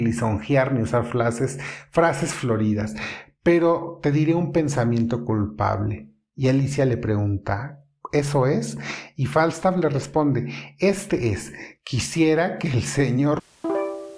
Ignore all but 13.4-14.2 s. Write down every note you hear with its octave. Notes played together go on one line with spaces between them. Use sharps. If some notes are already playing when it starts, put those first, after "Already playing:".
E4
G4
D5